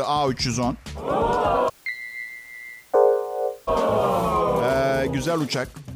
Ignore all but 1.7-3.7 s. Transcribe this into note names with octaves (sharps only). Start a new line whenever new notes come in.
B6 C7
G#4 A#4 C5 D5 F#5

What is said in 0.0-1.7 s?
A310.